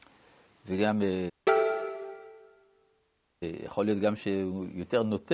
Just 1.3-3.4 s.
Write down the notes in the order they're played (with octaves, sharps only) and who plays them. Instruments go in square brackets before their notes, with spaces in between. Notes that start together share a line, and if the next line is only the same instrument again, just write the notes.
[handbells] G4 A4 E5 G5 F6